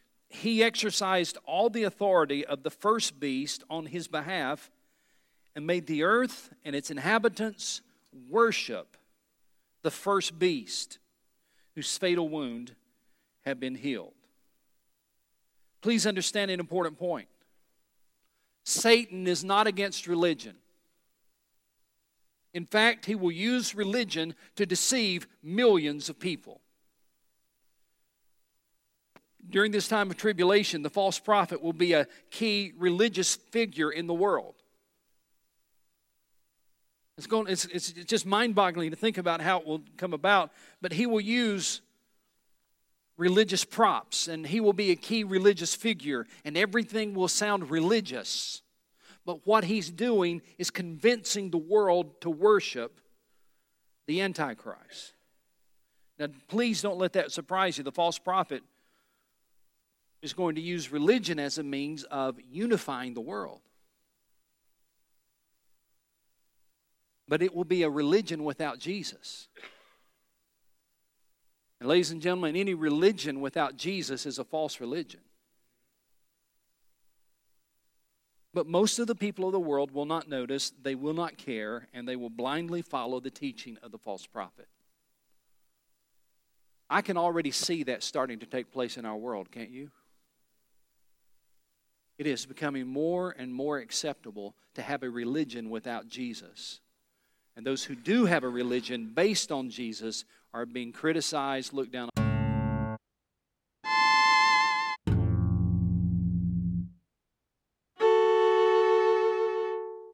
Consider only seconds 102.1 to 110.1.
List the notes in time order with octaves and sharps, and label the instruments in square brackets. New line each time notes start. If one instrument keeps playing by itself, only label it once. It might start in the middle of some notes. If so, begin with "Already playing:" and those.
[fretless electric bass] C#2 [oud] A2
[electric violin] A5 C6
[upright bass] A1 F2
[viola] F#4 A4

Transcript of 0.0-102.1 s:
he exercised all the authority of the first beast on his behalf and made the earth and its inhabitants worship the first beast whose fatal wound had been healed. Please understand an important point Satan is not against religion. In fact, he will use religion to deceive millions of people. During this time of tribulation, the false prophet will be a key religious figure in the world. It's, going, it's, it's just mind boggling to think about how it will come about, but he will use religious props and he will be a key religious figure, and everything will sound religious. But what he's doing is convincing the world to worship the Antichrist. Now, please don't let that surprise you. The false prophet is going to use religion as a means of unifying the world. But it will be a religion without Jesus. And, ladies and gentlemen, any religion without Jesus is a false religion. But most of the people of the world will not notice, they will not care, and they will blindly follow the teaching of the false prophet. I can already see that starting to take place in our world, can't you? It is becoming more and more acceptable to have a religion without Jesus. And those who do have a religion based on Jesus are being criticized, looked down